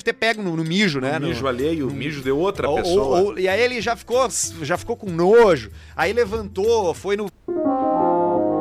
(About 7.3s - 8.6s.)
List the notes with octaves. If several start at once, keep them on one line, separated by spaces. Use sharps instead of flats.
F4
D#4
C4 C#4
D#4
F3
F4
G#2 D#4
D#4
D#3